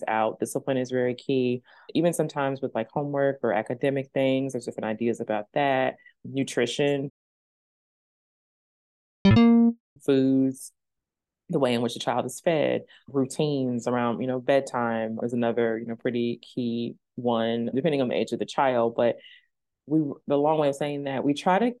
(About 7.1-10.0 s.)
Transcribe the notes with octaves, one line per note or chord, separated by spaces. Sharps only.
G3
A2
A#3